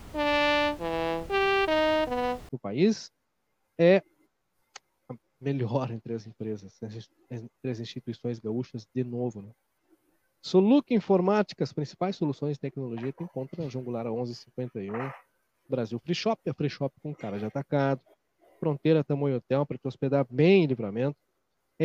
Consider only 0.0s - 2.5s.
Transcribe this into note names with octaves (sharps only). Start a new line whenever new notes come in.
D4
E3
G4
D#4
B3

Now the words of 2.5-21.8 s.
no país é a melhor entre as empresas, entre as instituições gaúchas, de novo, né? Soluc Informática, as principais soluções de tecnologia que encontra na Jungular 1151. Brasil Free Shop, a Free Shop com cara de atacado. Fronteira Tamanho Hotel para te hospedar bem em livramento. É